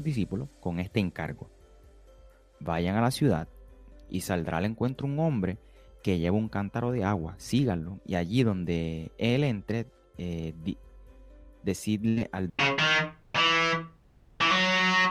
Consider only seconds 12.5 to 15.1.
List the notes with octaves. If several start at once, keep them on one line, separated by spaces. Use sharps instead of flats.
C#3
D#3
E3
E3
F#3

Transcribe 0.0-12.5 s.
discípulos con este encargo vayan a la ciudad y saldrá al encuentro un hombre que lleva un cántaro de agua, síganlo y allí donde él entre, eh, decidle al